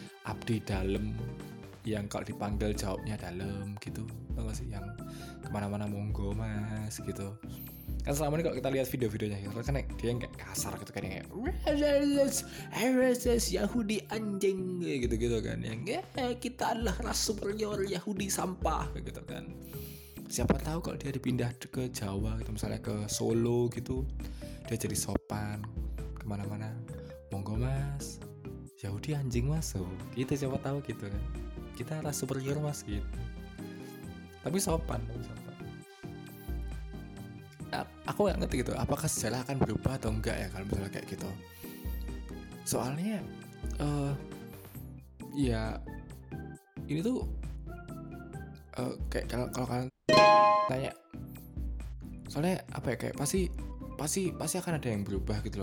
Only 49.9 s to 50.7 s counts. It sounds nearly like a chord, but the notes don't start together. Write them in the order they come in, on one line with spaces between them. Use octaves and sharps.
D#5 C6 G#5